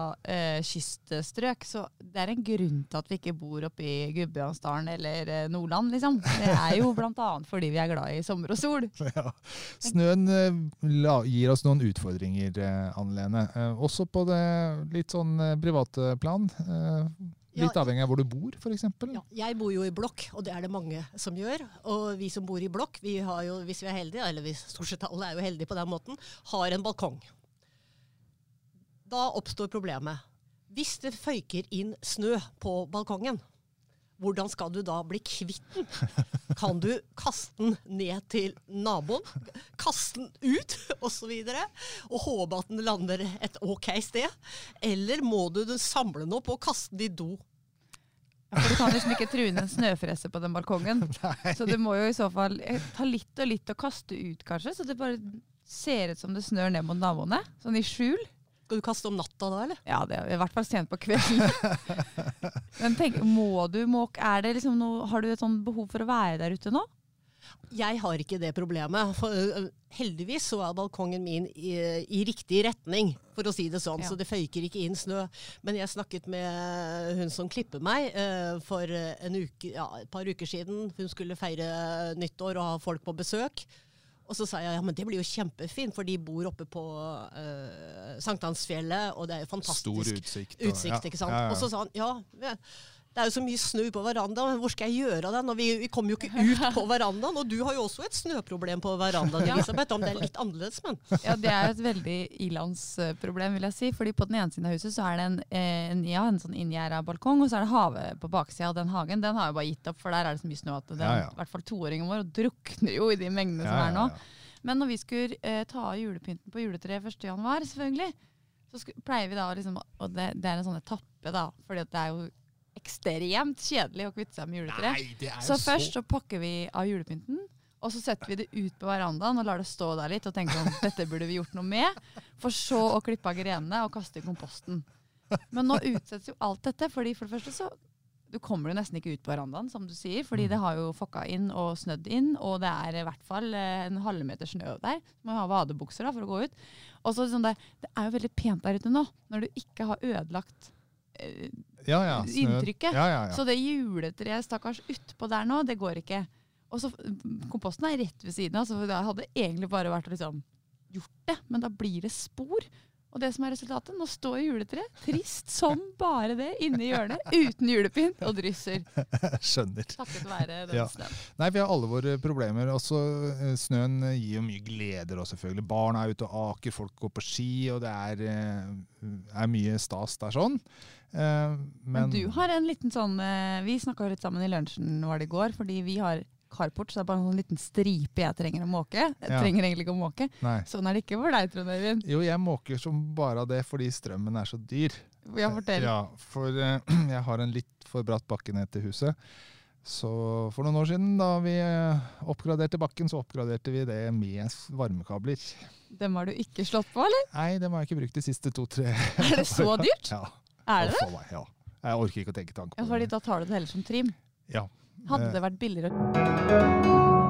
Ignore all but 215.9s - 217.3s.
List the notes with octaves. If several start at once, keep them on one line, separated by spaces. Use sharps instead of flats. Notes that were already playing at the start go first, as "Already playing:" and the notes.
Already playing: E1 E2
B2
E3 B3
E2 E3
F#3
E1 G#3
F#2 F#4
G#1
F#4
C#3
F#3